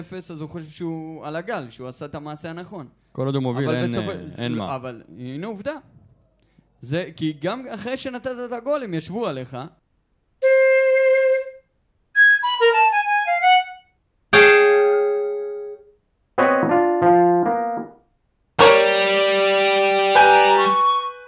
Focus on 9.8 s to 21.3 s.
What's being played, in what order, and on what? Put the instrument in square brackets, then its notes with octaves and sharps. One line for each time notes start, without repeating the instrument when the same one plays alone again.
[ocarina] C5
[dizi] G#6
B5
A#4
A5
G#5
G#5
F5
F#5
[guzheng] G#4 C#5 F5 G5 A5
[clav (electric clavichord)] B3 C4 F#4 B4 C#5 D#5
D4 F4
F3 F4
A#3 B3
[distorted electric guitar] G3 [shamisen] A#3 A#4 C#5
[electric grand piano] B4 G#5 G6 [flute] A#5
[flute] C#6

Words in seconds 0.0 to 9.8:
אז הוא חושב שהוא על הגל, שהוא עשה את המעשה הנכון. כל עוד הוא מוביל, אבל אין, בסופו- אה, אין מה. אבל הנה עובדה. זה, כי גם אחרי שנתת את הגול, הם ישבו עליך,